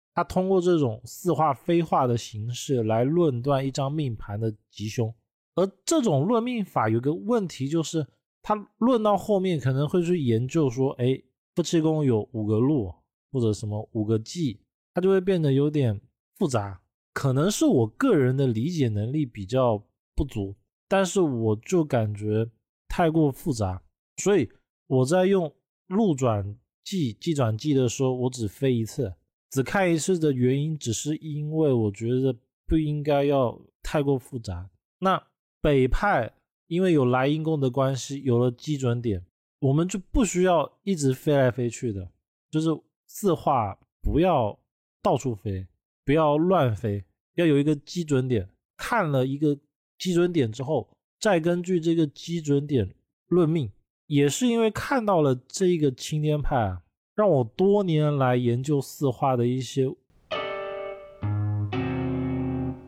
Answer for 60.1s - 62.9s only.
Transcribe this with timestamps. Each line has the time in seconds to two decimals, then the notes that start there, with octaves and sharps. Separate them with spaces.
60.32 G4 A4 A#4 D5 D#5
61.23 G#2
61.73 E2 C3 C4 F#4